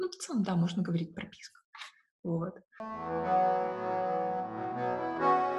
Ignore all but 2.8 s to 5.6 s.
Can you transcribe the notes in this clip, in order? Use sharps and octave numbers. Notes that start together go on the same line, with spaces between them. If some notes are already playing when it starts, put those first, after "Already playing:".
Already playing: A3
E2
E3
E3 F#3 B3
E3
A2
A2
E3
E3
A2
A2
B2 F#3
B2
F#3 B3
E2
B3 E4
E2
B2 C#4 F#4
B2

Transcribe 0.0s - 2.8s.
Ну, в целом, да, можно говорить прописка. Вот.